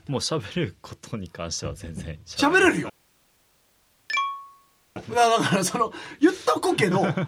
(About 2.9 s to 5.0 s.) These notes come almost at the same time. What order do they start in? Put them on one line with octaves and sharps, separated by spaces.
A6 D7 C#6